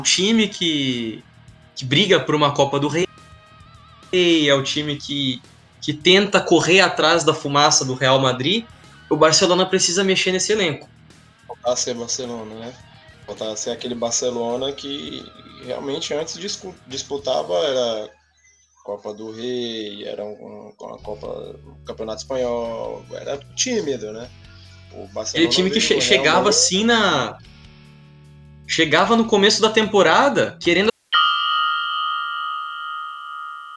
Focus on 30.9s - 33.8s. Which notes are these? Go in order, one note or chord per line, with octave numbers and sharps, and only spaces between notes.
D6 D#6 F6 A#6 F#7 G7